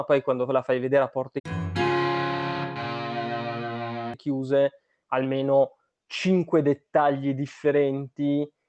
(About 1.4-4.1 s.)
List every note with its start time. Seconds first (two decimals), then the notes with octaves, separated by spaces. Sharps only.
1.45 F#2 E3
1.76 C#3 F3 C#4 F4 G#4
2.76 A#2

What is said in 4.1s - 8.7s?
chiuse, almeno cinque dettagli differenti